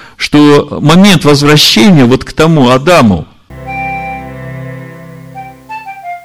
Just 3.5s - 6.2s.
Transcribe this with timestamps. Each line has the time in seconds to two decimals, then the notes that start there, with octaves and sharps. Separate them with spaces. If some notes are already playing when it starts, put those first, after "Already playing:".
Already playing: C2 C3 E3
3.66 G5
5.35 G5
5.69 A5
5.86 G5
6.03 F5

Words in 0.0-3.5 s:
что момент возвращения вот к тому Адаму,